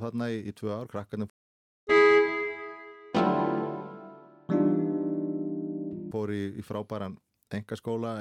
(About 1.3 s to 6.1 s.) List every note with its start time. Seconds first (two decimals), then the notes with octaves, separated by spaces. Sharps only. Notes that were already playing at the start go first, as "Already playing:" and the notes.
1.89 E4 G#4
3.14 D3 F#3 G3 A3 B3 E4 F4 A4
4.49 E3 G3 B3 D4 D#4 F4